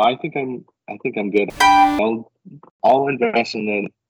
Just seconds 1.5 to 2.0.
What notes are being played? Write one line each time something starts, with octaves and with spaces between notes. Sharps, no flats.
D4 G5 B5